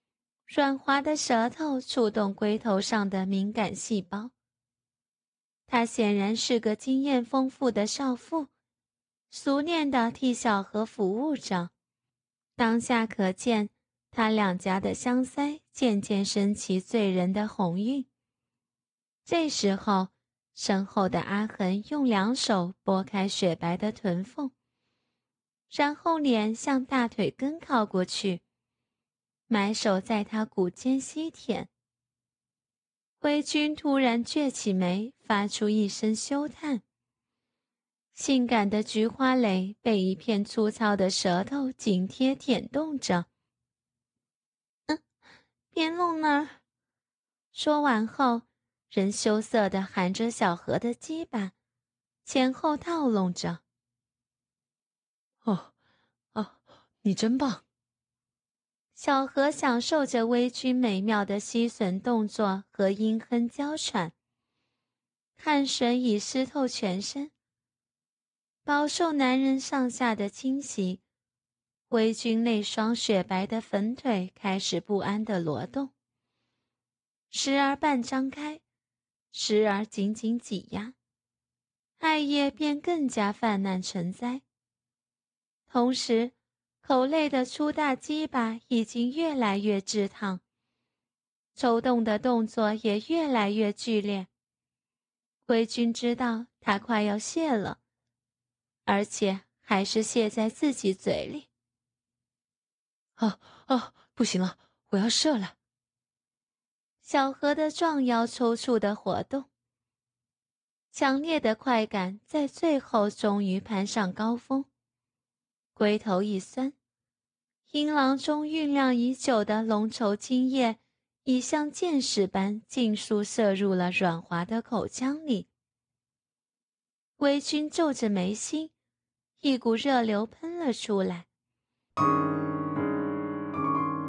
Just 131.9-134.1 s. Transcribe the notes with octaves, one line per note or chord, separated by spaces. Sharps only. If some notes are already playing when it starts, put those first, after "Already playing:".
G2 D#3 G#3 C#4 C#6 D#6
G2 D#3 G#3 C#4
G2 D#3 G#3 C#4 D6
C#6
C6 D6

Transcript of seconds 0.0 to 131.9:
软滑的舌头触动龟头上的敏感细胞。她显然是个经验丰富的少妇，熟练地替小何服务着。当下可见，他两颊的香腮渐渐升起醉人的红晕。这时候，身后的阿恒用两手拨开雪白的臀缝，然后脸向大腿根靠过去，埋手在他骨间吸舔。魏军突然撅起眉，发出一声羞叹。性感的菊花蕾被一片粗糙的舌头紧贴舔动着。嗯，别弄那儿。说完后。人羞涩的含着小何的鸡巴，前后套弄着。哦，哦，你真棒！小何享受着微君美妙的吸吮动作和阴哼娇喘，汗水已湿透全身。饱受男人上下的侵袭，微君那双雪白的粉腿开始不安的挪动，时而半张开。时而紧紧挤压，艾叶便更加泛滥成灾。同时，口内的粗大鸡巴已经越来越炙烫，抽动的动作也越来越剧烈。魏军知道他快要泄了，而且还是泄在自己嘴里。啊啊，不行了，我要射了！小河的壮腰抽搐的活动，强烈的快感在最后终于攀上高峰，龟头一酸，阴囊中酝酿已久的浓稠精液已像箭矢般尽数射入了软滑的口腔里。微君皱着眉心，一股热流喷了出来，